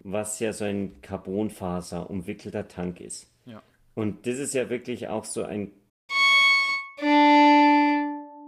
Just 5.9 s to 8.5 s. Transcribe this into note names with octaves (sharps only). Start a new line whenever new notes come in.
C#6
D4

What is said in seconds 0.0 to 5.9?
was ja so ein Carbonfaser umwickelter Tank ist. Ja. Und das ist ja wirklich auch so ein